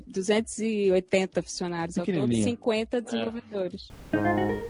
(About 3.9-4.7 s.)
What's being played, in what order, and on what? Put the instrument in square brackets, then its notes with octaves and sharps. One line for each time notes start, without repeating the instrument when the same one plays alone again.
[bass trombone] G#2 [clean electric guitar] D#4
[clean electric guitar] F4
F#4
A#4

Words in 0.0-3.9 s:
280 funcionários, ao todo Pequenininha. 50 desenvolvedores.